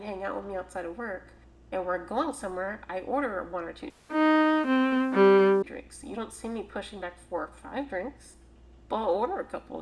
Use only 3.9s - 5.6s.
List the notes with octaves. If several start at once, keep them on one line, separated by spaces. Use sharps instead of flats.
D#4
C4
G3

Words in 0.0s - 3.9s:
hang out with me outside of work, and we're going somewhere, I order one or two